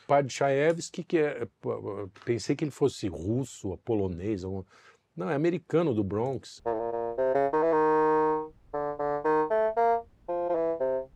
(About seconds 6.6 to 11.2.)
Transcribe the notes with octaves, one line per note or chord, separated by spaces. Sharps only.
A#2
A2
A#2
A#2
C3
C#3
D#3
E3
D#3
D3
D3
D#3
A3
A#3
F3
F3
E3
C3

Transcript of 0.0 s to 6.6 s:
Pad Chayefsky, que é. Pensei que ele fosse russo, polonês. Não, é americano do Bronx.